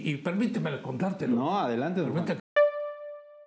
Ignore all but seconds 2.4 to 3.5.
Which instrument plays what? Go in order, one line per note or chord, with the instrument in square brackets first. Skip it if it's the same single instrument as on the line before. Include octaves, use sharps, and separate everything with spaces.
[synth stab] D5